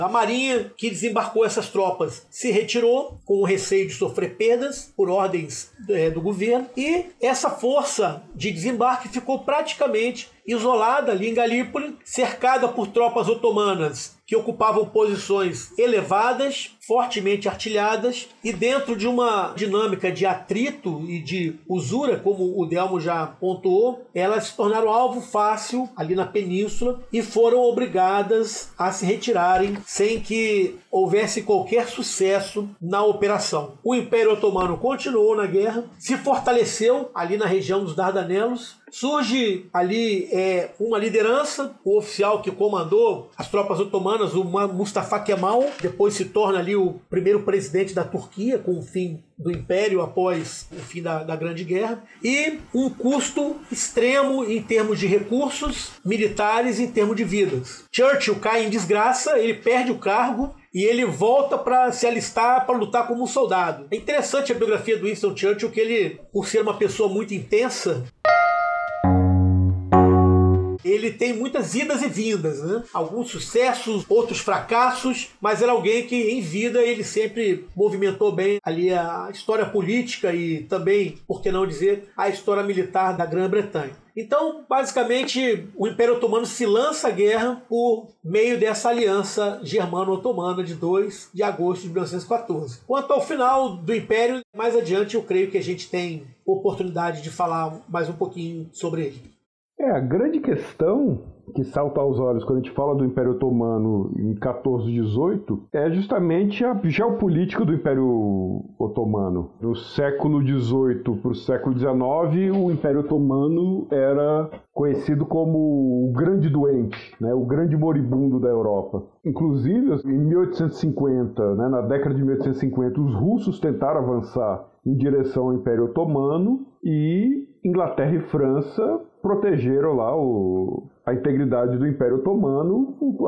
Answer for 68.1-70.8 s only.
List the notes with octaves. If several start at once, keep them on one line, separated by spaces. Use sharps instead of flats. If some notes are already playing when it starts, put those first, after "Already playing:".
D#5 F5
F#2
F#2 F#4